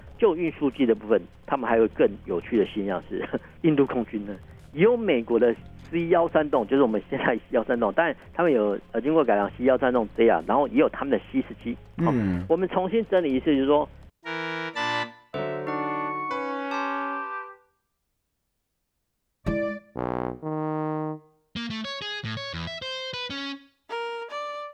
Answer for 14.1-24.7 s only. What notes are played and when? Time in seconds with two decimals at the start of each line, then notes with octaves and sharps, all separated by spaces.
14.25 E3 A#4
14.75 A#2 D4 A5 B5 A6
15.34 D3 F#3 C5 E5
15.67 D4 D#4 F#5 C#6
16.31 C#4 B4
16.71 G4 A5 A#5 C6
19.46 G#3 E4 D5
19.96 B1
20.43 D#3
21.56 A#3
21.70 A3
21.85 C#5
22.02 G#4
22.25 A2
22.37 C#5
22.53 E2
22.67 E5
22.82 C5
23.14 B4
23.30 C#4
23.90 A#4
24.31 D5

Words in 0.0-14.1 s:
就运输机的部分，他们还有更有趣的现象是，印度空军呢也有美国的 C 幺三栋，就是我们现在 C 幺三洞，当然他们有呃经过改良 C 幺三洞 J 啊，然后也有他们的 C 十七。嗯，我们重新整理一次，就是说，